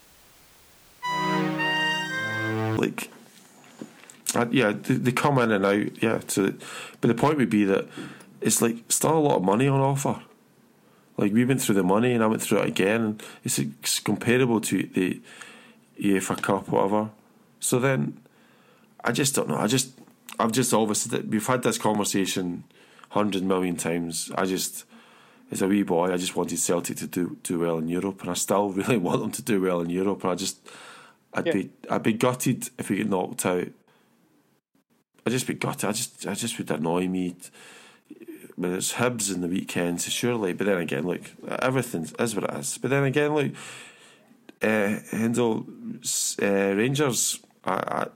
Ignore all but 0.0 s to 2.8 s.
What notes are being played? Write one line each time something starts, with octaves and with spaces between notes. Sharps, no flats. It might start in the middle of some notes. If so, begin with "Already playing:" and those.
D#3 F#3 D#4 B5
A#5 G6 A#6
A2 C5